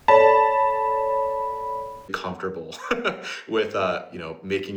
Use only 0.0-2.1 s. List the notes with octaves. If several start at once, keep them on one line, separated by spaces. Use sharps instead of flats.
A4 C#5 D5 A5 B5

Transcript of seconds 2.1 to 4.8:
comfortable with uh, you know making